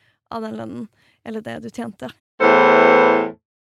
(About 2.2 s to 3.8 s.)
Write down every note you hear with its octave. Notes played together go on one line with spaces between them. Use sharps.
E2 A2 E3 A4 C5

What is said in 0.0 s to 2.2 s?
av den lønnen, eller det du tjente.